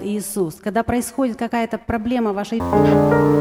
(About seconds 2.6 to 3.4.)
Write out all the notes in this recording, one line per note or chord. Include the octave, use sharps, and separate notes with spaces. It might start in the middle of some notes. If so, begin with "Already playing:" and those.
Already playing: F2
D3 G#3
G#3
A#4